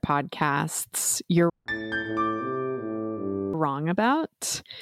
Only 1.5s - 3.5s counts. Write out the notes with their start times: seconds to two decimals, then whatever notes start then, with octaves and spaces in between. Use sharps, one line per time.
1.68 A2 A6
1.92 G6
2.05 A2
2.17 D6
2.42 C3
2.79 A2
3.17 G2